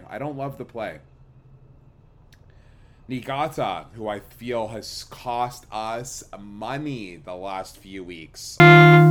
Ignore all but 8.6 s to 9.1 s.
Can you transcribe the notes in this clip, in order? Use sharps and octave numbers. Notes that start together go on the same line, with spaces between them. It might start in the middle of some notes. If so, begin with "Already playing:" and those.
Already playing: D#3 F4